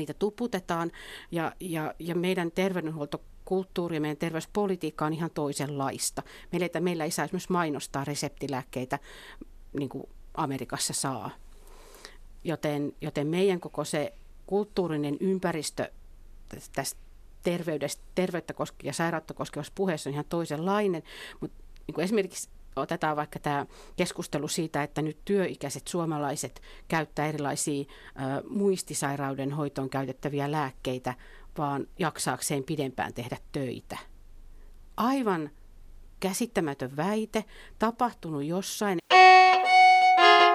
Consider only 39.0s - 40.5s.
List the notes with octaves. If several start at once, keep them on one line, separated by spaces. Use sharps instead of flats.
F#4
F#5
F4 G#4